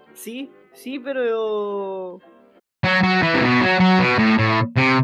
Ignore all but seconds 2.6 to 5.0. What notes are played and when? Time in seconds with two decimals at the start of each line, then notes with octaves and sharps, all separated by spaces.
2.84 F#3
3.03 F#3
3.22 E3
3.34 C3
3.42 B2
3.61 F#3
3.80 F#3
3.99 B2
4.19 A2
4.39 A2
4.77 C3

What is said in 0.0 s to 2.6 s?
Sí, sí, pero.